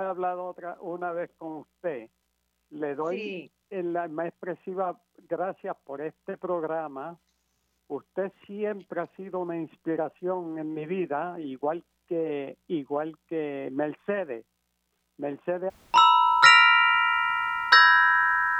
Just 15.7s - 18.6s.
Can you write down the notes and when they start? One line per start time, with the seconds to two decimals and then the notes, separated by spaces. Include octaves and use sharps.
15.94 A#5 B5 E6
16.43 E6 F6 A#6 B6 D7 F7
17.72 B5 E6 G6 G#6 A#6